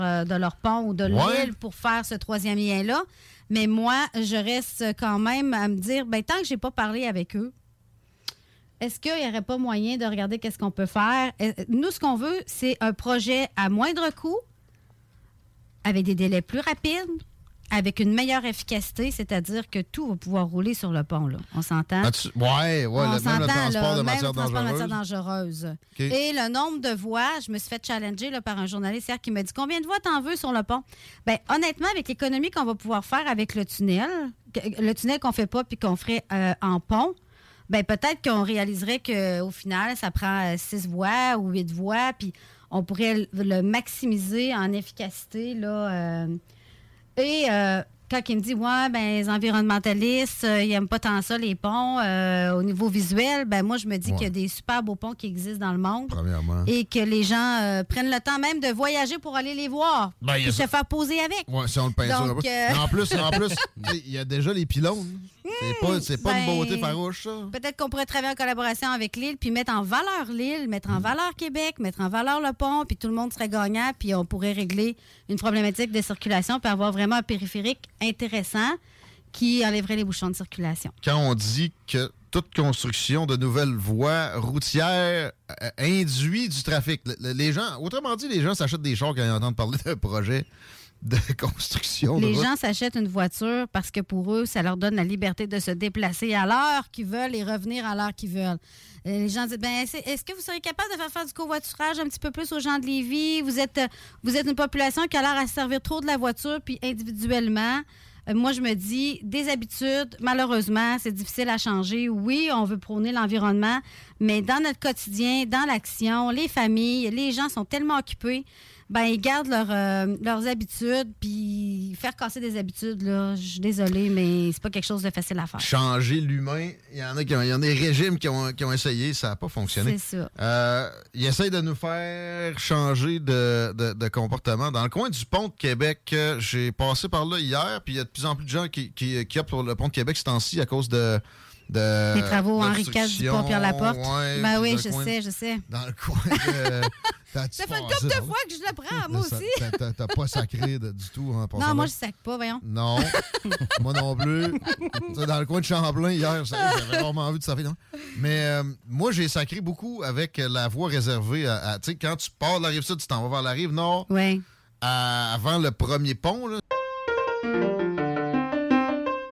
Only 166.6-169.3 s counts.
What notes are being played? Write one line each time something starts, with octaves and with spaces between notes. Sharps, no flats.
C5
A#4
C5
A#4
A#3
F3
G3
F3
D3
D3
C4
D4
C4
D4
C5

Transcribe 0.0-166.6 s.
euh, de leur pont ou de Ouais. l'île pour faire ce troisième lien-là. Mais moi, je reste quand même à me dire, ben, tant que j'ai pas parlé avec eux, est-ce qu'il n'y aurait pas moyen de regarder qu'est-ce qu'on peut faire? Euh, Nous, ce qu'on veut, c'est un projet à moindre coût, avec des délais plus rapides, avec une meilleure efficacité, c'est-à-dire que tout va pouvoir rouler sur le pont. Là. On s'entend? Tu- ouais, ouais, On le- même le transport là, de matière le transport de matière dangereuse. Et le nombre de voies, je me suis fait challenger là, par un journaliste hier qui m'a dit combien de voies t'en veux sur le pont? Ben, honnêtement, avec l'économie qu'on va pouvoir faire avec le tunnel, le tunnel qu'on fait pas puis qu'on ferait euh, en pont, ben peut-être qu'on réaliserait qu'au final, ça prend euh, six voies ou huit voies, puis on pourrait le- maximiser en efficacité. Là, euh, et euh, quand il me dit, ouais, ben, les environnementalistes, euh, ils n'aiment pas tant ça, les ponts, euh, au niveau visuel, ben, moi, je me dis Ouais. qu'il y a des super beaux ponts qui existent dans le monde. Premièrement. Et que les gens euh, prennent le temps même de voyager pour aller les voir. Ben, ça. se faire poser avec. Ouais, si on le peinture Donc, un peu. euh, Mais En plus, en plus, il y a déjà les pylônes. C'est pas, c'est pas une ben, beauté farouche, ça. Peut-être qu'on pourrait travailler en collaboration avec l'île, puis mettre en valeur l'île, mettre en valeur Québec, mettre en valeur le pont, puis tout le monde serait gagnant, puis on pourrait régler une problématique de circulation, puis avoir vraiment un périphérique intéressant qui enlèverait les bouchons de circulation. Quand on dit que toute construction de nouvelles voies routières euh, induit du trafic, le- le- les gens, autrement dit, les gens s'achètent des chars quand ils entendent parler d'un projet de construction de Les gens s'achètent une voiture parce que pour eux, ça leur donne la liberté de se déplacer à l'heure qu'ils veulent et revenir à l'heure qu'ils veulent. Euh, Les gens disent ben, est-ce que vous seriez capable de faire faire du covoiturage un petit peu plus aux gens de Lévis? Vous êtes, euh, vous êtes une population qui a l'air à se servir trop de la voiture, puis individuellement. euh, moi, je me dis, des habitudes, malheureusement, c'est difficile à changer. Oui, on veut prôner l'environnement, mais dans notre quotidien, dans l'action, les familles, les gens sont tellement occupés ben ils gardent leur, euh, leurs habitudes, puis faire casser des habitudes, là, je suis désolée, mais c'est pas quelque chose de facile à faire. Changer l'humain, il y en a qui ont, y en a des régimes qui ont, qui ont essayé, ça n'a pas fonctionné. C'est ça. Euh, ils essayent de nous faire changer de, de- de comportement. Dans le coin du pont de Québec, euh, j'ai passé par là hier, puis il y a de plus en plus de gens qui, qui, qui optent pour le pont de Québec ce temps-ci à cause de. De Les travaux Henri IV du pont Pierre-Laporte. Ouais, ben oui, je coin- sais, je sais. Dans le coin de. Ça fait une couple de fois que je le prends, moi Ça- aussi. t'as- pas sacré de- du tout en passant Non, moi, je sac pas, voyons. Non, moi non plus. Dans le coin de Champlain hier, j'avais vraiment vu de fait. non? Mais euh, moi, j'ai sacré beaucoup avec la voie réservée à. à- tu sais, quand tu pars de la rive sud, tu t'en vas vers la rive nord. Oui. À- avant le premier pont, là.